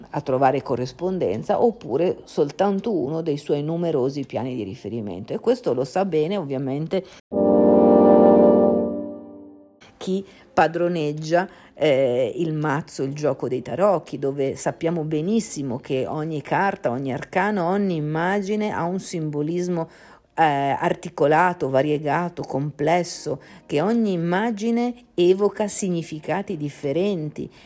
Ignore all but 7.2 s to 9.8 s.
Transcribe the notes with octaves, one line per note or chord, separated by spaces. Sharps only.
F2 G#2 G3 A#3 D4 D5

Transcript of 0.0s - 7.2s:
a, trovare corrispondenza oppure soltanto uno dei suoi numerosi piani di riferimento. E questo lo sa bene ovviamente